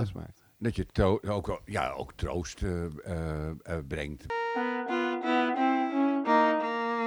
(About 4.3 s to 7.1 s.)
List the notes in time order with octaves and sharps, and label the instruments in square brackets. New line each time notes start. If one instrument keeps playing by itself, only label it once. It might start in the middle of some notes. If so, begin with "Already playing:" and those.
Already playing: [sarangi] A#4
[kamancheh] B3
[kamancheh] B3 [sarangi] F4
[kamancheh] B3 [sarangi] E4
[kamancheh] C4 [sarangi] E4
[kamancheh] C#4
[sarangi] A#3 [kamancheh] D#4
[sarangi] A#3